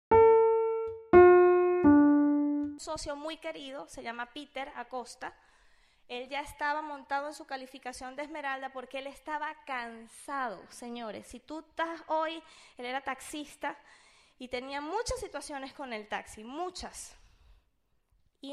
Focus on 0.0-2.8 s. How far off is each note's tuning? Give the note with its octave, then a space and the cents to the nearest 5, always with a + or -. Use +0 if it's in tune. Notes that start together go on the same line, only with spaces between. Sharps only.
A4 +35
F4 +40
D4 -15